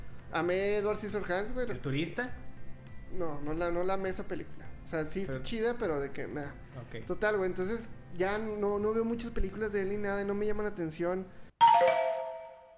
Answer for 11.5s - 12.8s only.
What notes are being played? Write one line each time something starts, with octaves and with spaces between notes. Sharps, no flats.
A#5
A5
F5
C5
E5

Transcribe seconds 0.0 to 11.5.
amé Edward Scissorhands, güey. ¿El turista? No, no la, no la amé esa película. O sea, sí está chida, pero de que, nah. Ok. Total, güey. Entonces, ya no, no veo muchas películas de él ni nada y no me llaman la atención.